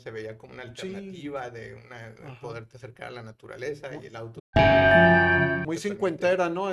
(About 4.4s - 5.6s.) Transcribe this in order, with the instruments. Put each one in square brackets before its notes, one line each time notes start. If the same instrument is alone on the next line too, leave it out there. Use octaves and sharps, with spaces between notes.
[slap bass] F#2 C#3 [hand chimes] E5 G#5 [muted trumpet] G5
[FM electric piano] F3 E5 [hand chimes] A6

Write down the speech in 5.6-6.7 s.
Muy cincuentera, ¿no?